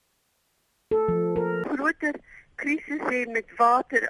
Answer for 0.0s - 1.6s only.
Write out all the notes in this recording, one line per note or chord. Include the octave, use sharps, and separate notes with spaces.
A4
F3
A#4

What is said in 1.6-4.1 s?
groter krisis hê met water